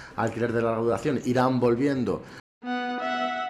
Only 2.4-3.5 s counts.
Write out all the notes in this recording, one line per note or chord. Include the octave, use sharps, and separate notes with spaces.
B3 F#5
E5 F#5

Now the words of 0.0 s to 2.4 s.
a alquiler de larga duración irán volviendo